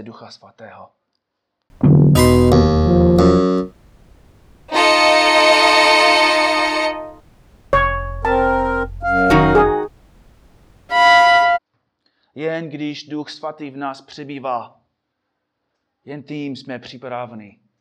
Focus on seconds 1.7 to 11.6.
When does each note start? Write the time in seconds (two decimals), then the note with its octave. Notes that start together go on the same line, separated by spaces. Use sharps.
1.83 F1 D3 F#3 B3
2.15 E1 B2 D#4 B5 C6
2.52 D#2
2.87 F3
3.19 F#2
4.73 D#4 F4 A4 D#5 C#7
7.73 F1 C#5
8.25 C4 A#4 A5
9.03 F#2 F5
9.30 F1 D#3 D#4 F#4
9.55 G#4
10.93 F5 B5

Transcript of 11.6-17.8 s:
Jen když Duch Svatý v nás přebývá, jen tím jsme připraveni